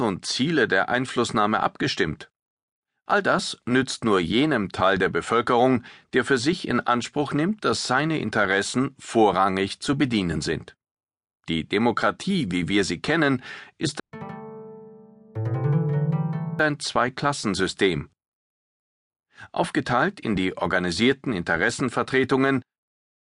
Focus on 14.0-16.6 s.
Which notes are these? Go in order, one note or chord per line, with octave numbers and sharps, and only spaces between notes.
A3
G3
A3
A2
B2
C3
D3
E3
E3 F#3
G3
A3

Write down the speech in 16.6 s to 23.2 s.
ein Zweiklassensystem. Aufgeteilt in die organisierten Interessenvertretungen